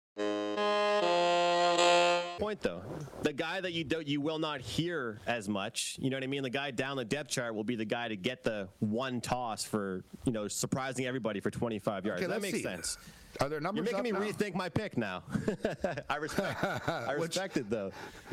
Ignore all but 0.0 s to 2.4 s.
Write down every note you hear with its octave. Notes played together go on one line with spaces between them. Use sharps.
G#2
G#3
F3
F3